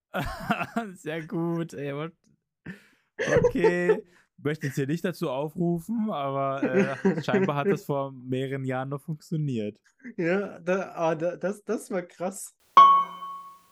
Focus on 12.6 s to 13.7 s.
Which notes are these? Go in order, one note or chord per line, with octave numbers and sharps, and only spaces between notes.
C#6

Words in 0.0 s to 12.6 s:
Sehr gut, ey. Okay. Möchte jetzt hier nicht dazu aufrufen, aber äh, scheinbar hat das vor mehreren Jahren noch funktioniert. Ja, da, ah, da, das, das war krass.